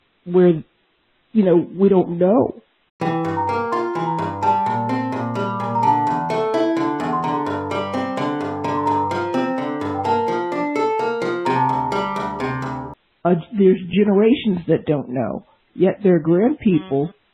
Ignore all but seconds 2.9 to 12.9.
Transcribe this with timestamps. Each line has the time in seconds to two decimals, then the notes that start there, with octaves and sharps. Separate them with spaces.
3.01 E3 G5
3.25 G2
3.37 A#5
3.49 A#3
3.72 F4 C6
3.95 E3
4.07 A#5
4.18 G2
4.42 G3 A5
4.66 A#2
4.89 C4
5.12 A#2
5.35 G3
5.60 A#2
5.75 A#5
5.83 D3 A5
6.07 E2
6.30 A3
6.54 E4
6.77 D3
7.00 E2
7.13 C6
7.23 D3 A#5
7.46 G2
7.71 G3
7.94 C4
8.17 D3
8.41 G2
8.64 D3 A#5
8.75 C6
8.86 G2 A#5
9.11 F3
9.34 C4
9.58 D3
9.81 G2
9.95 G5
10.05 A#3 A5
10.28 F3
10.52 D4
10.76 A4
10.99 A#3
11.22 F3
11.45 C3 A#5
11.56 A5
11.66 D2 A#5
11.92 G3
12.16 D2
12.40 C3
12.62 D2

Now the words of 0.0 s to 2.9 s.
where, you know, we don't know.